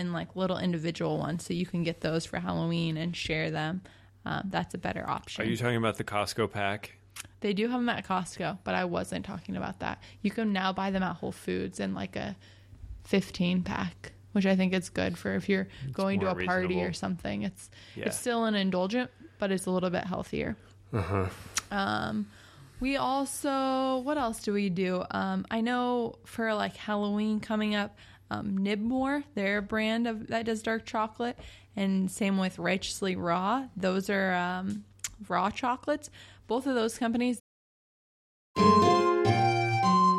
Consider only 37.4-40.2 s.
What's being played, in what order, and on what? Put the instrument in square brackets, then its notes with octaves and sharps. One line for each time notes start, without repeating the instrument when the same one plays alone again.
[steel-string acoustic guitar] F#2 G#3 A3 [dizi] C6
[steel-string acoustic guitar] F4 G#4 C5
[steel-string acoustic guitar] A#2 F4 [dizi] G5
[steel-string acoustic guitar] F#3 [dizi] C6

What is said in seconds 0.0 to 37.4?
in like little individual ones, so you can get those for Halloween and share them. Um, that's a better option. Are you talking about the Costco pack? They do have them at Costco, but I wasn't talking about that. You can now buy them at Whole Foods in like a 15 pack, which I think is good for if you're going to a more party reasonable. or something. It's Yeah. it's still an indulgent, but it's a little bit healthier. Um, we also what else do we do? Um, I know for like Halloween coming up, um, Nibmor, their brand of that does dark chocolate, and same with Righteously Raw. Those are um, raw chocolates. Both of those companies